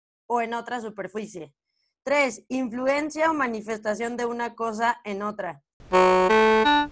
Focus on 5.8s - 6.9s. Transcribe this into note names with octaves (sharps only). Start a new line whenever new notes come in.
F#3
A3
D4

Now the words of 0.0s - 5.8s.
o en otra superficie. Tres, influencia o manifestación de una cosa en otra.